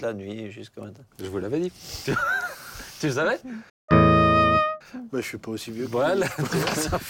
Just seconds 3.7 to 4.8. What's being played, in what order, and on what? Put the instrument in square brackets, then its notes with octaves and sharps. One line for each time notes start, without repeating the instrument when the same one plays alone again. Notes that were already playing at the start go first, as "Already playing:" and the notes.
[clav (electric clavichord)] E2 A2 [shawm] D#5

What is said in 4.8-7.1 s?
Ben, je suis pas aussi vieux que Voilà.